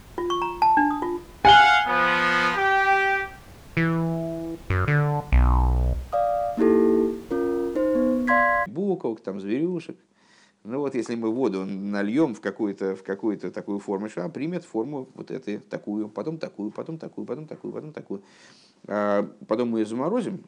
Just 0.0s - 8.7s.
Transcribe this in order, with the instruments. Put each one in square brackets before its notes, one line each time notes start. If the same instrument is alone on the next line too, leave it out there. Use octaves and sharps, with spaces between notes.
[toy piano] F4
C#6
A#5
A5
D4
D#6
F4
[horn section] F5 F#5 [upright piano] G#5 G7
[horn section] F3 B3
G4
[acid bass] E3
F#2
D3
B1
[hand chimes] D5 F5 D#6
A#3 D#4 E4 G4 A4
C#4 F4 A#4
D#4 C5
B3
D5 F5 C6 G#6 B6